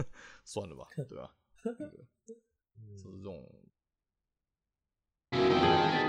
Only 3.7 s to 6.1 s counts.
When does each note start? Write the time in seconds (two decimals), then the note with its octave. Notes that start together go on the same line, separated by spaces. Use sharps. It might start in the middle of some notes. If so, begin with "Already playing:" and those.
5.33 G1 C#3 E4 F#4 A#4
5.50 F2 D#4 G5 E6
5.63 G#4 A5 F#7
5.78 E1
5.93 B2 A6 B6